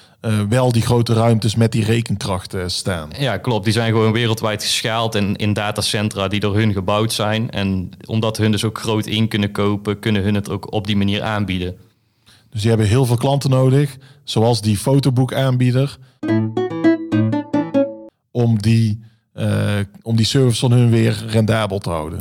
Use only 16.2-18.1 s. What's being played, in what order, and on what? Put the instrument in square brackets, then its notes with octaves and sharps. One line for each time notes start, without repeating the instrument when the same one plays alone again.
[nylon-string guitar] D#4
A2 E4
F#4
E3
E4
A2 D#4
D4
E3 D4
C#4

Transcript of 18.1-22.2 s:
om die, uh, om die service van hun weer rendabel te houden.